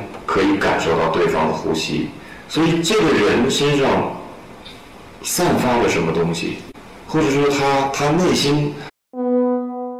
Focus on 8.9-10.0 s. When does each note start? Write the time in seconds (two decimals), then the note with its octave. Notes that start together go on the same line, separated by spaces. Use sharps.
9.15 B3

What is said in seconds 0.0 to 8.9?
可以感受到对方的呼吸，所以这个人身上散发了什么东西，或者说他他内心。